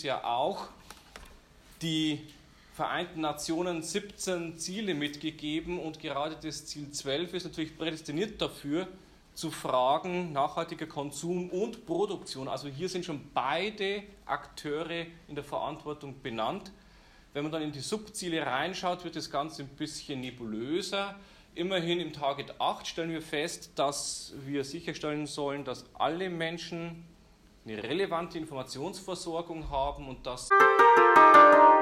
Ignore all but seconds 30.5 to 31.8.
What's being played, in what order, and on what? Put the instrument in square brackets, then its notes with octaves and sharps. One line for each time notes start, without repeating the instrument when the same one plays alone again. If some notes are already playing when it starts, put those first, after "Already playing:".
Already playing: [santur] G4
A4 C5
G4 A#4
F4 A4
D#4 G4
D4 F4
D#4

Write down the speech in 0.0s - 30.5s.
ja auch die Vereinten Nationen 17 Ziele mitgegeben und gerade das Ziel 12 ist natürlich prädestiniert dafür, zu Fragen nachhaltiger Konsum und Produktion. Also hier sind schon beide Akteure in der Verantwortung benannt. Wenn man dann in die Subziele reinschaut, wird das Ganze ein bisschen nebulöser. Immerhin im Target 8 stellen wir fest, dass wir sicherstellen sollen, dass alle Menschen eine relevante Informationsversorgung haben und dass